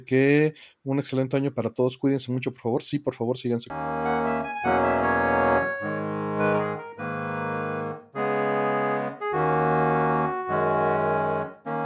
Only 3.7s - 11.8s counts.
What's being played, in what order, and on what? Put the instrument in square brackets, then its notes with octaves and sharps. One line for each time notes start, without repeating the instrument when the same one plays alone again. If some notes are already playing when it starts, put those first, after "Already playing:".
Already playing: [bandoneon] D#2 D#3 A#3 C#4
F#5
E5
G#5
G#5
E2 B2 F#3 A#3 C#4 F#5
E5
C#5
G#2 D#3 G#3
B4
A#4
G#4
A#4
G#2 D#3 A#3 B4
C#3 G#3 B3 G#4
G#4
D#2 D#3 A#3 C#4 F#4
F#2 D#3 G#3 C#4
D#3 A#3 C#4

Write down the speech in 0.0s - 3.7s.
que un excelente año para todos. Cuídense mucho, por favor. Sí, por favor, síganse